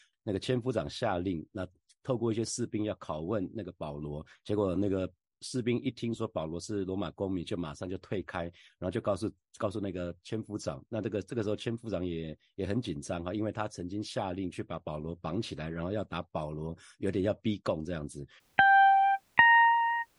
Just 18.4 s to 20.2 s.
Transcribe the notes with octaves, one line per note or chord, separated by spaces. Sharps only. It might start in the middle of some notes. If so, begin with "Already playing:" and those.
G5
A#5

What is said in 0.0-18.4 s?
那个千夫长下令，那透过一些士兵要拷问那个保罗，结果那个。士兵一听说保罗是罗马公民，就马上就退开，然后就告诉告诉那个千夫长。那这个这个时候，千夫长也也很紧张哈，因为他曾经下令去把保罗绑起来，然后要打保罗，有点要逼供这样子。